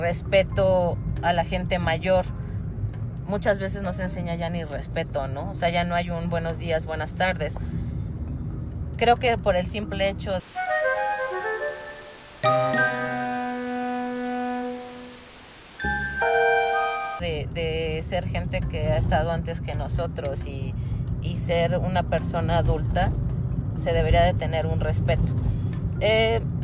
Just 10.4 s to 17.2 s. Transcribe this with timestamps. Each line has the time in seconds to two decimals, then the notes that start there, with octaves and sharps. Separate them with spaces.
10.56 F#5
10.68 D#5
10.83 C5
10.96 G#5
11.18 C5
11.30 F#4
11.43 A4
11.60 D5
12.44 C3 D#5 G5 D#6
12.73 B3 G6 A#6
15.80 C#2 G#5 G6 A6
16.22 A#4 E5 F5 G5 F#6
16.73 D#6